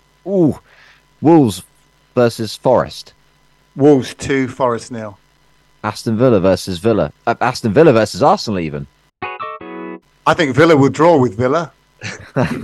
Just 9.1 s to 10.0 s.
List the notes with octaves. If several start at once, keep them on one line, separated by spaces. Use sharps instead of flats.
F#4 G#4 B4 C#5
A4 D#5 C#6 D6 E6
F#3 B3 E4 G#4 C#5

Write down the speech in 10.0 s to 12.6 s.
I think Villa will draw with Villa.